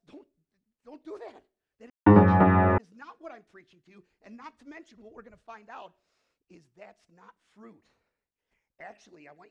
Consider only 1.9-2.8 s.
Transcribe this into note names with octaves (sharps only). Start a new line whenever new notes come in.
G#2
F#2
F#2